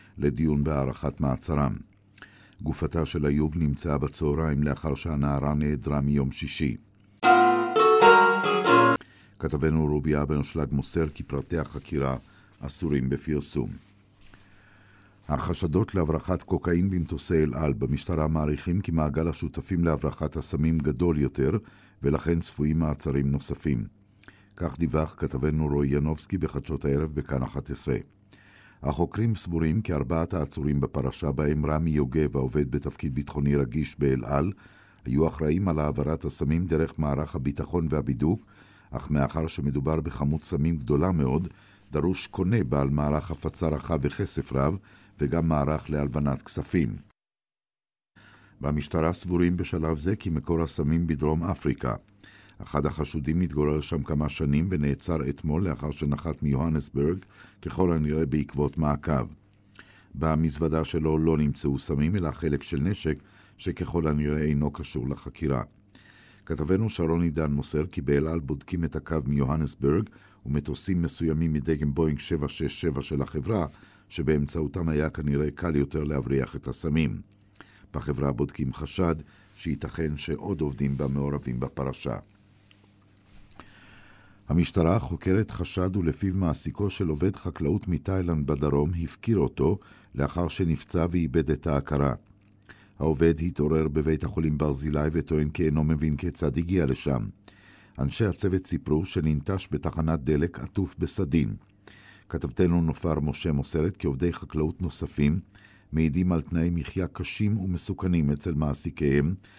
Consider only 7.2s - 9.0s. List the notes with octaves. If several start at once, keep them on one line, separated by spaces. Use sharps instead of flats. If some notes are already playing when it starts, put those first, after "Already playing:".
A2 B3 F4 F#5
F#4 A4
G3 G#3 F#4 A#4 A#5
F#3 G#4
A#2 C#4 F4 A4 A#4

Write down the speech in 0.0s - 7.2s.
לדיון בהארכת מעצרם. גופתה של איוב נמצאה בצהריים לאחר שהנערה נעדרה מיום שישי.